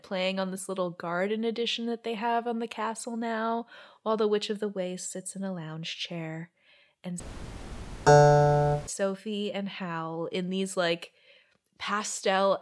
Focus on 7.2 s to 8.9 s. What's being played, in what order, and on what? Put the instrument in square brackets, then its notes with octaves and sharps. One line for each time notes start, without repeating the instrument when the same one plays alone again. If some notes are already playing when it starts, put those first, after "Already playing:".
[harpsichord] D3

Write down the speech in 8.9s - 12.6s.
Sophie and Howl in these like pastel